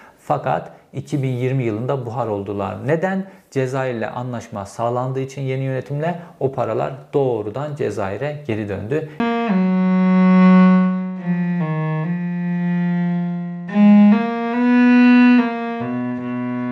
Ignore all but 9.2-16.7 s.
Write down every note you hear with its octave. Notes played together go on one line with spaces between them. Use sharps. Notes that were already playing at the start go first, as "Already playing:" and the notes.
Already playing: A#3
F#3
F3
D#3
F3
G#3
A#3
B3
A#3
B2
B2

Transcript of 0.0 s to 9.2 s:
Fakat 2020 yılında buhar oldular. Neden? Cezayir'le anlaşma sağlandığı için yeni yönetimle o paralar doğrudan Cezayir'e geri döndü.